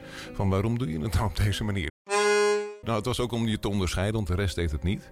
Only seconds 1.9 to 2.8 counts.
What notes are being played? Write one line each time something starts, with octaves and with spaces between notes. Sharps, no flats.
G#3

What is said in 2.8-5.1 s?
Nou, het was ook om je te onderscheiden, want de rest deed het niet.